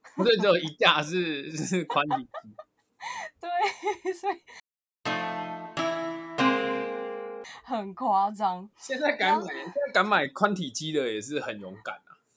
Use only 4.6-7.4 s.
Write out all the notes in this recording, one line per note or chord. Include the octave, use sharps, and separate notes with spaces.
F3 A3 D#4
E3 E4
G#3 A#3 C4